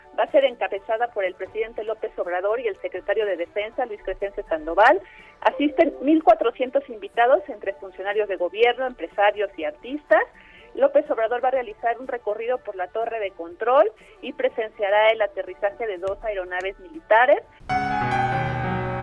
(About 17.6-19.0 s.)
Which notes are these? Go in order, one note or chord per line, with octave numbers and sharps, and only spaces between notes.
C#2 F#5
G#5
B2
G5
D#2
F#3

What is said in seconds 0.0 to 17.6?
va a ser encabezada por el presidente López Obrador y el secretario de Defensa, Luis Crescencio Sandoval. Asisten 1.400 invitados entre funcionarios de gobierno, empresarios y artistas. López Obrador va a realizar un recorrido por la torre de control y presenciará el aterrizaje de dos aeronaves militares.